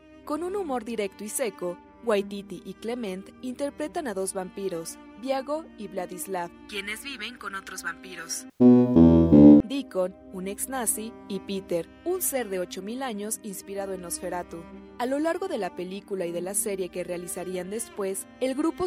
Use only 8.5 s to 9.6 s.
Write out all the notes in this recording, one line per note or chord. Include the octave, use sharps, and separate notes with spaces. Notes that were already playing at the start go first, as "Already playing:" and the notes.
B2
E2
D2